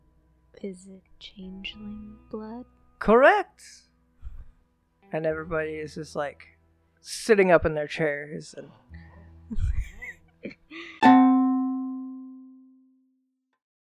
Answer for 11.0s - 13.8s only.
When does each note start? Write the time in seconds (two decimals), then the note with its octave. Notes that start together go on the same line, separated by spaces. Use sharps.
11.03 C4 F#5 A5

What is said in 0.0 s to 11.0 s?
Is it changeling blood? Correct! And everybody is just like sitting up in their chairs and